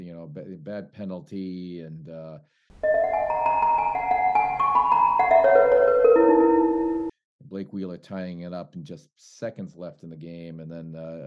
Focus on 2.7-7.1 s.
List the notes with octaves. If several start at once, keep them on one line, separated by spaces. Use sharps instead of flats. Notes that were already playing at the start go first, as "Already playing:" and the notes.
D#5
E5
F#5
G#5
A#5
A#5
A#5
G#5
F#5
F#5
G#5
C#6
B5
A#5
F#5
E5
C#5
B4
C#5
B4
A#4
E4
D#4
E4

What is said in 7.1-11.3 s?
Blake Wheeler tying it up in just seconds left in the game, and then uh,